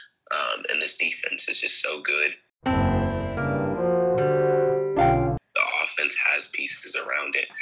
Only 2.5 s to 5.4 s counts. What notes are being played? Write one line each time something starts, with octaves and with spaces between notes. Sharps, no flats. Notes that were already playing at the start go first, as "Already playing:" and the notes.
F#1 E2 C4 D4 E4
G2 C#3 A#3
F3 F#4 C5
D3 G3
B1 D3 C#4 D4 F4 F5 G5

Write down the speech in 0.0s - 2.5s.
um, and this defense is just so good.